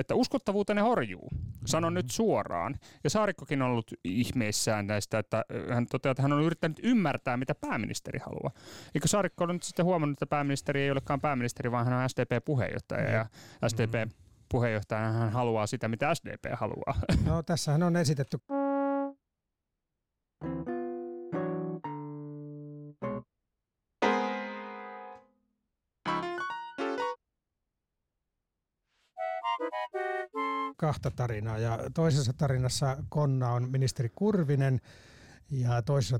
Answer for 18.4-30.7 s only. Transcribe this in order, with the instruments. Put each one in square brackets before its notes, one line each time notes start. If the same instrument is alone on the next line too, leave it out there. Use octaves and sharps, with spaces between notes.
[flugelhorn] C#4
[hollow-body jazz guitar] D2 E3 C4
B3 F4
E3 F#3 D4 E4 F#4 C#5
D3 A#5
C2 B2 G#3 C#5 C6
[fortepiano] G#3 B3 C4 G#4 A#4 C5
[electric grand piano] C#2 F3 D#4 B5 C#6 E6
F4
C#6 F#6
A#5
C#4 F4 G4 A4
B4 A#5 C#6
[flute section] E5 F#5
F5 A#5 C6 D6
D#4 E4 B4 C5
D#5 F#5 G#5 B5
F#4 G4 D#5 F#5
C#4 A4 C6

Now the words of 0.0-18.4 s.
että uskottavuutenne horjuu. Sanon nyt suoraan. Ja Saarikkokin on ollut ihmeissään näistä, että hän toteaa, että hän on yrittänyt ymmärtää, mitä pääministeri haluaa. Eikö Saarikko ole nyt sitten huomannut, että pääministeri ei olekaan pääministeri, vaan hän on SDP-puheenjohtaja ja SDP mm-hmm puheenjohtajana hän haluaa sitä, mitä SDP haluaa. No tässähän on esitetty